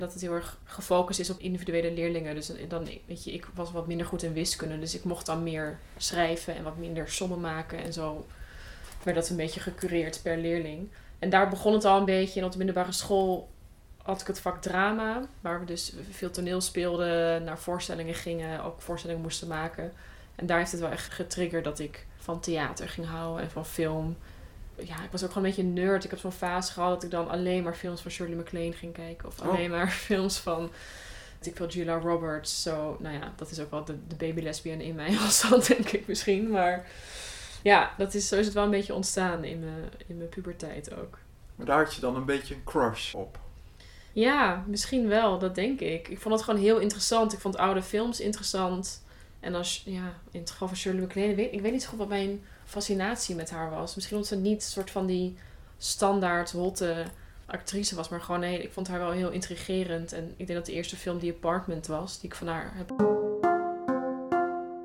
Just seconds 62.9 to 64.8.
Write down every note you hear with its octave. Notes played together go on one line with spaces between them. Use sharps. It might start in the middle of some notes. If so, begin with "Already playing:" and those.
Already playing: C4
G#3
F4
C4
F4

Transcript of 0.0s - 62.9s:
dat het heel erg gefocust is op individuele leerlingen. Dus dan, weet je, ik was wat minder goed in wiskunde. Dus ik mocht dan meer schrijven en wat minder sommen maken. En zo werd dat een beetje gecureerd per leerling. En daar begon het al een beetje. En op de middelbare school had ik het vak drama. Waar we dus veel toneel speelden, naar voorstellingen gingen. Ook voorstellingen moesten maken. En daar heeft het wel echt getriggerd dat ik van theater ging houden en van film ja, ik was ook gewoon een beetje een nerd. Ik heb zo'n fase gehad dat ik dan alleen maar films van Shirley MacLaine ging kijken. Of Oh. alleen maar films van, ik veel, Julia Roberts. Zo, nou ja, dat is ook wel de, de baby lesbian in mij was dat, denk ik misschien. Maar ja, dat is, zo is het wel een beetje ontstaan in mijn, in mijn puberteit ook. Maar daar had je dan een beetje een crush op. Ja, misschien wel, dat denk ik. Ik vond het gewoon heel interessant. Ik vond oude films interessant. En als, ja, in het geval van Shirley MacLaine, weet, ik weet niet zo goed wat mijn fascinatie met haar was. Misschien omdat ze niet een soort van die standaard hotte actrice was, maar gewoon nee, ik vond haar wel heel intrigerend. En ik denk dat de eerste film die Apartment was, die ik van haar heb